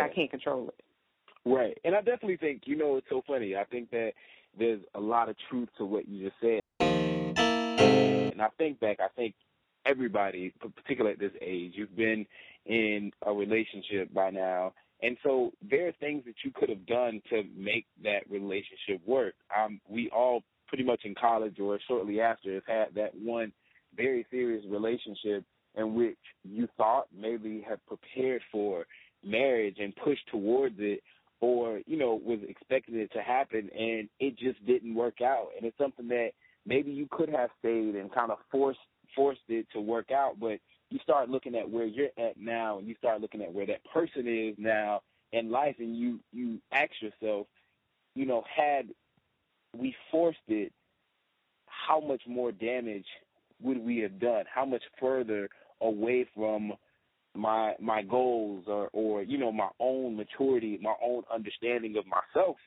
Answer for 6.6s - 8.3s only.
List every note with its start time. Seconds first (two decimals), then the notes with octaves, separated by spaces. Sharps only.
6.81 D#2 F3
7.36 A#3 E4 A5
7.78 G#2 C3 A3 F5